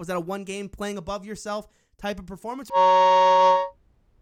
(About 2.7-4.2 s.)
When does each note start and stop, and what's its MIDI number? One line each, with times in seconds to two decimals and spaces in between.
2.72 3.63 73
2.72 3.63 82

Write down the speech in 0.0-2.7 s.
Was that a one game playing above yourself type of performance?